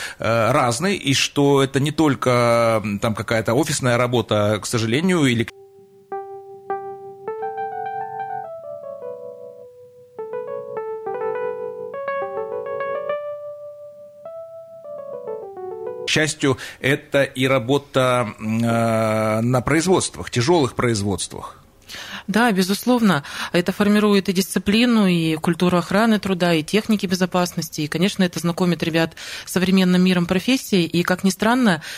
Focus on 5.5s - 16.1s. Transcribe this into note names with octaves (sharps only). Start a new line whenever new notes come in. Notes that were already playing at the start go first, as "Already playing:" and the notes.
Already playing: G4
G4
G4
A4
G5
G5
F#5
G5
A5
G5
F#5
E5
D5
C#5
B4
A4
B4
C#5
A4
G4
B4
A4
B4
C#5
C#5
G4
A4
B4
C#5
C#5
D5
D5
E5
D5
C#5
B4
A4
G4
F#4
A4
B4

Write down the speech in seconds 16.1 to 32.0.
счастью, это и работа э, на производствах, тяжелых производствах. Да, безусловно, это формирует и дисциплину, и культуру охраны труда, и техники безопасности, и, конечно, это знакомит ребят с современным миром профессий, и, как ни странно,